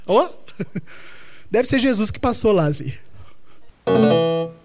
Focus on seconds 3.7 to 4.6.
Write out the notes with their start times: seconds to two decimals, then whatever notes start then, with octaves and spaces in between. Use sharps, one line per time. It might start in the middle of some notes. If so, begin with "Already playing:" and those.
3.87 F#2
3.95 A2
4.03 D3
4.10 E3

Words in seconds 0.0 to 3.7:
Oh? Deve ser Jesus que passou lá, assim.